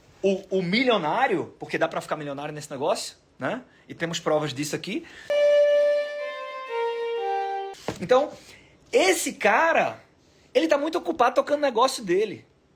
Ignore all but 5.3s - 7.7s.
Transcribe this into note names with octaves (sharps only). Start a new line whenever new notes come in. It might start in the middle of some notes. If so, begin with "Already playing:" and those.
Already playing: D5
D5
C5
A#4
G4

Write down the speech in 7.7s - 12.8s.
Então, esse cara, ele tá muito ocupado tocando o negócio dele.